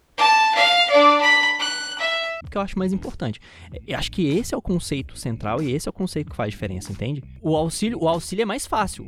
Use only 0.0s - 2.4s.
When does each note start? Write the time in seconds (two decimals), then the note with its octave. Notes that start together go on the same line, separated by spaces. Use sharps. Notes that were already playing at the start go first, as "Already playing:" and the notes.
0.18 A5
0.55 F5
0.90 D4 D5
1.22 B5
1.59 F#6
1.99 E5